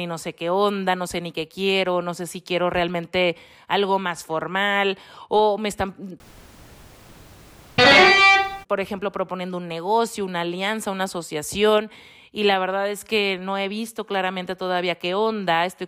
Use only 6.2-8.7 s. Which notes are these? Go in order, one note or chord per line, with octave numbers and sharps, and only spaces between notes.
B3
C#4
G3
F#4
G4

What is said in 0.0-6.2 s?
y no sé qué onda, no sé ni qué quiero, no sé si quiero realmente algo más formal, o me están,